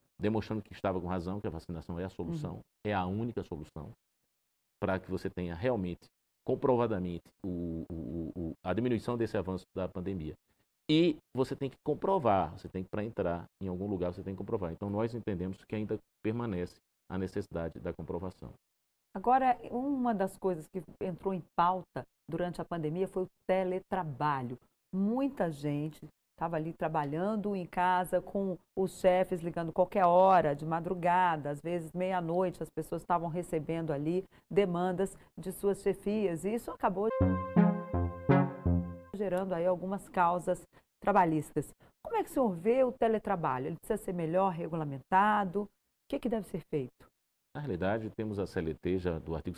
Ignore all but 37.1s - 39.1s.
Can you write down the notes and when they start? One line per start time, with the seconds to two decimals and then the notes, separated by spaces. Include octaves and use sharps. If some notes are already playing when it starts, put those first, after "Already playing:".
Already playing: C5
37.21 F#2
37.56 F3 G#3
37.93 F2
38.29 C#3 F#3
38.65 F2